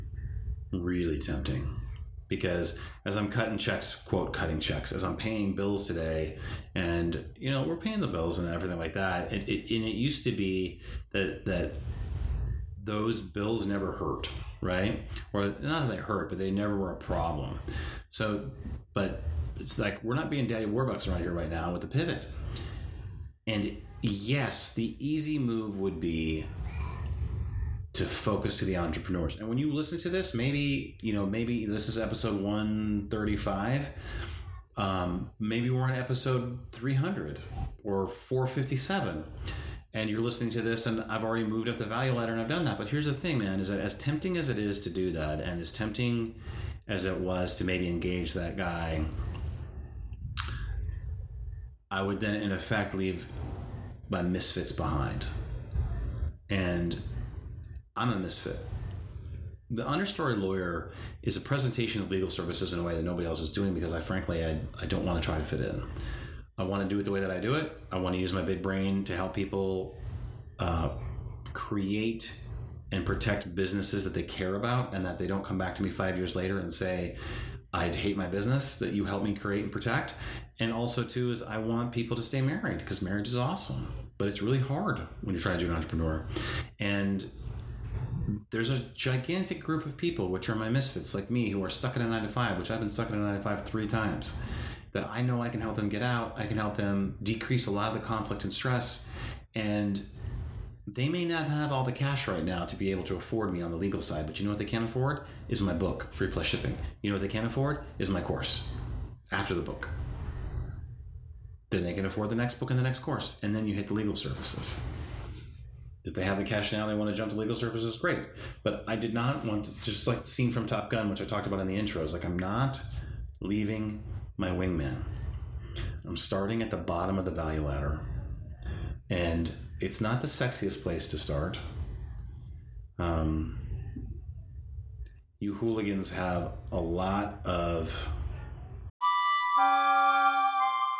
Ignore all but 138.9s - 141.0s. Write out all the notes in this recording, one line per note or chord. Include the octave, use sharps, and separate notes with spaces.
B5 D6
C#4 G5
C6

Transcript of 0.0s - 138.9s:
really tempting. because as I'm cutting checks, quote, cutting checks, as I'm paying bills today, and you know we're paying the bills and everything like that. It, it, and it used to be that that those bills never hurt, right? Or not that they hurt, but they never were a problem. So, but it's like we're not being daddy warbucks around here right now with the pivot. And yes, the easy move would be to focus to the entrepreneurs. And when you listen to this, maybe, you know, maybe this is episode 135. Um, maybe we're on episode 300 or 457 and you're listening to this and I've already moved up the value ladder and I've done that. But here's the thing, man, is that as tempting as it is to do that and as tempting as it was to maybe engage that guy, I would then in effect leave my misfits behind. And I'm a misfit. The understory lawyer is a presentation of legal services in a way that nobody else is doing because I frankly I, I don't want to try to fit in. I want to do it the way that I do it. I want to use my big brain to help people uh, create and protect businesses that they care about and that they don't come back to me five years later and say, I'd hate my business that you helped me create and protect. And also, too, is I want people to stay married because marriage is awesome, but it's really hard when you're trying to do an entrepreneur. And there's a gigantic group of people, which are my misfits like me, who are stuck in a nine to five, which I've been stuck in a nine to five three times. That I know I can help them get out. I can help them decrease a lot of the conflict and stress. And they may not have all the cash right now to be able to afford me on the legal side, but you know what they can afford? Is my book, free plus shipping. You know what they can afford? Is my course after the book. Then they can afford the next book and the next course. And then you hit the legal services. If they have the cash now, they want to jump to legal services, great. But I did not want to, just like the scene from Top Gun, which I talked about in the intro, is like I'm not leaving my wingman. I'm starting at the bottom of the value ladder. And it's not the sexiest place to start. Um, you hooligans have a lot of